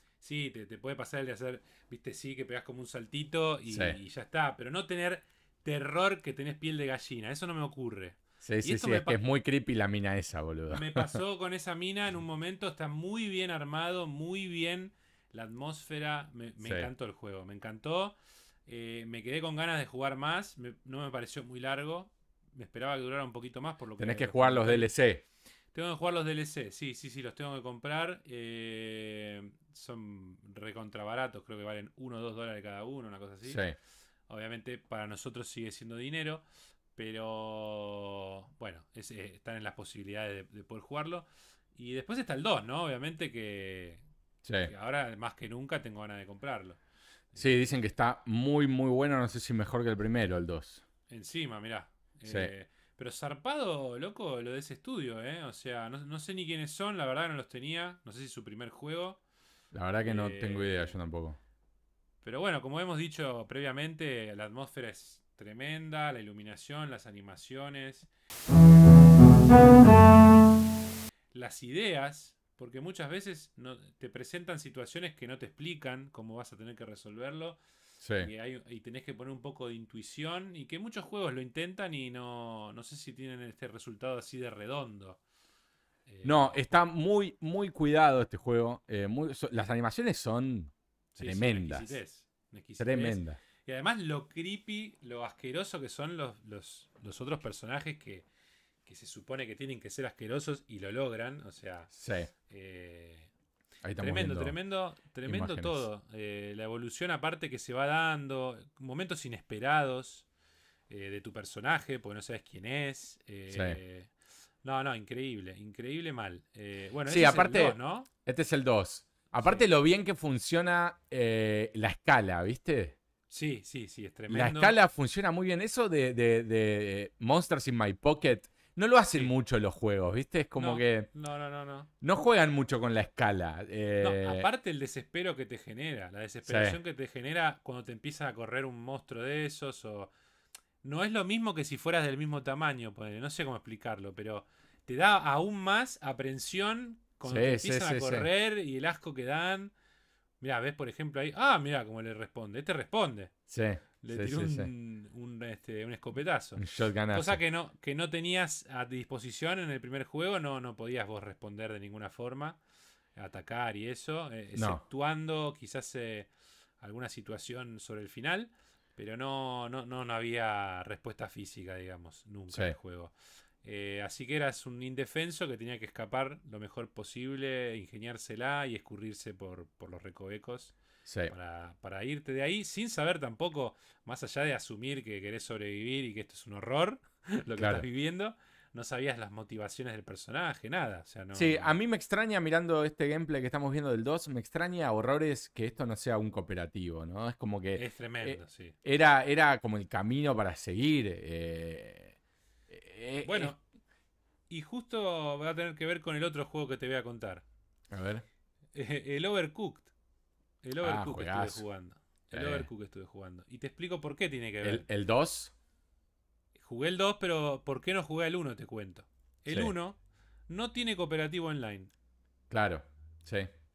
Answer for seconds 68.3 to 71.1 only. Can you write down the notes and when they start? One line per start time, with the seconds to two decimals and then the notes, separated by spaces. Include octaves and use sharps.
68.49 E2 C#3 E3
68.83 E2 C#3
69.18 C#2 B2
69.52 D#2 C#3 B3
69.86 F#2 A3